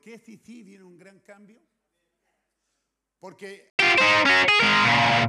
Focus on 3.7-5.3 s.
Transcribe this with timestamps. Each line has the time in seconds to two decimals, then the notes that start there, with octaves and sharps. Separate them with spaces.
3.80 F4 G4
3.98 D#4 C5
4.26 C#4 F#4
4.49 G#4
4.60 G#3 A#4
4.84 A#2 C#3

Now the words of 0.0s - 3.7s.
¿qué si sí viene un gran cambio? Porque